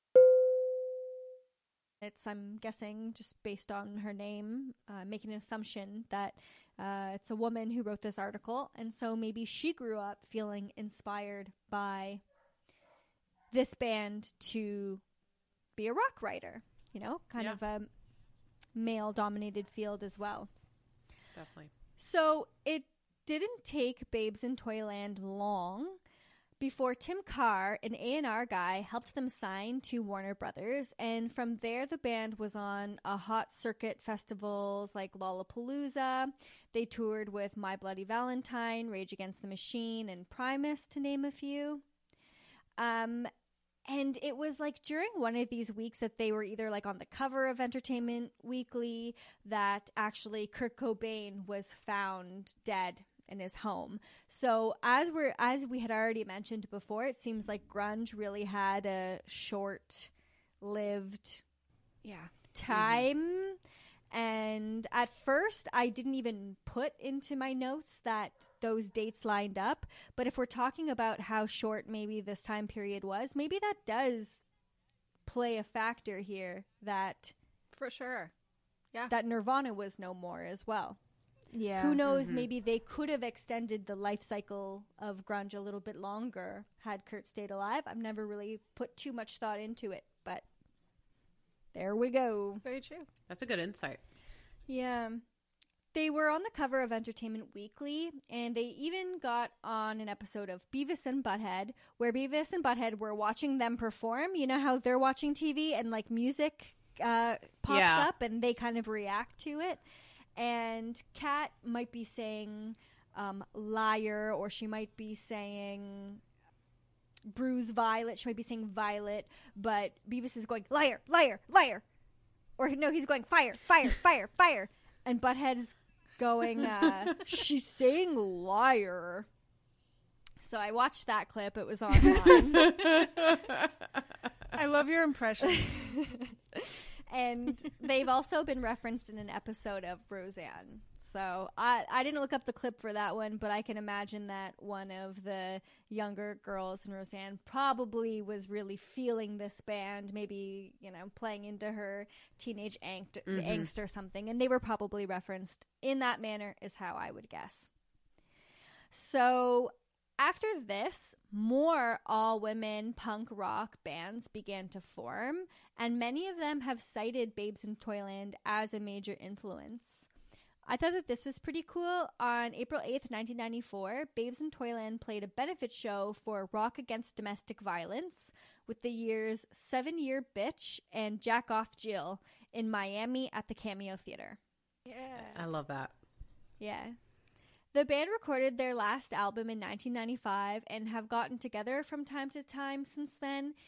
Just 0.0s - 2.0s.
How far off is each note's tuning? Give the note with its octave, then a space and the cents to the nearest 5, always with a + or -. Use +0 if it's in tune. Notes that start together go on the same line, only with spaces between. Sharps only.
C5 -40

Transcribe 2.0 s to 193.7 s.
it's I'm guessing just based on her name, uh, making an assumption that uh, it's a woman who wrote this article, and so maybe she grew up feeling inspired by this band to be a rock writer. you know, kind Yeah. of a male dominated field as well. Definitely. So it didn't take Babes in Toyland long before Tim Carr, an A&R guy, helped them sign to Warner Brothers, and from there the band was on a hot circuit festivals like Lollapalooza. They toured with My Bloody Valentine, Rage Against the Machine, and Primus to name a few. Um and it was like during one of these weeks that they were either like on the cover of Entertainment Weekly that actually Kurt Cobain was found dead in his home. So as we're as we had already mentioned before, it seems like grunge really had a short lived Yeah. time. Mm-hmm. And at first, I didn't even put into my notes that those dates lined up. But if we're talking about how short maybe this time period was, maybe that does play a factor here that For sure. Yeah. That Nirvana was no more as well. Yeah. Who knows? Maybe they could have extended the life cycle of grunge a little bit longer had Kurt stayed alive. I've never really put too much thought into it, but there we go. Very true. That's a good insight. Yeah. They were on the cover of Entertainment Weekly, and they even got on an episode of Beavis and Butthead, where Beavis and Butthead were watching them perform. You know how they're watching TV and like music uh, pops Yeah. up and they kind of react to it. And Kat might be saying um, liar, or she might be saying bruise violet. She might be saying violet, but Beavis is going liar, liar, liar. Or no, he's going fire, fire, fire, fire. And Butthead is going, uh, she's saying liar. So I watched that clip. It was online. I love your impression. And they've also been referenced in an episode of Roseanne. So I, I didn't look up the clip for that one, but I can imagine that one of the younger girls in Roseanne probably was really feeling this band, maybe you know playing into her teenage angst, mm-hmm. angst or something, and they were probably referenced in that manner, is how I would guess. So after this, more all women punk rock bands began to form, and many of them have cited Babes in Toyland as a major influence. I thought that this was pretty cool. On April 8th, 1994, Babes in Toyland played a benefit show for Rock Against Domestic Violence with the year's Seven Year Bitch and Jack Off Jill in Miami at the Cameo Theater. yeah. I love that. Yeah. The band recorded their last album in 1995 and have gotten together from time to time since then.